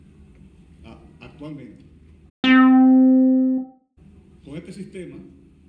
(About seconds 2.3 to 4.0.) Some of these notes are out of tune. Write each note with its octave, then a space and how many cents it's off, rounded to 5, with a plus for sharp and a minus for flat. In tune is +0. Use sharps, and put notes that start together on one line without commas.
C4 -15